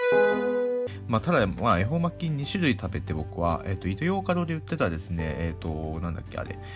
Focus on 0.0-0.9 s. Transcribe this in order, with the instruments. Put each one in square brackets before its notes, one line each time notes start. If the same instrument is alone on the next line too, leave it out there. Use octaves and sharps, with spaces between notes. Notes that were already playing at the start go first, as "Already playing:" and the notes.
Already playing: [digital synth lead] B4
[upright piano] G#3 G#4
B3 B4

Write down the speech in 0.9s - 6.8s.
まあただまあ恵方巻き2種類食べて僕はえっ、ー、とイトヨーカドーで売ってたですねえっ、ー、となんだっけあれ